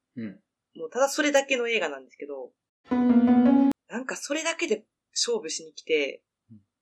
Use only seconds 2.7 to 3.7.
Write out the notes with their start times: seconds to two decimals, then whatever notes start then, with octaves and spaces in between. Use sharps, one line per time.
2.91 B3
3.09 A#3
3.27 B3
3.46 C#4